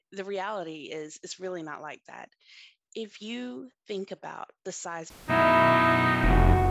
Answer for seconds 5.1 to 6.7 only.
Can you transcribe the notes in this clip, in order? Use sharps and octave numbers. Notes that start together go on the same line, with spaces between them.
F#2 B2 D#4 E4
F1 F#4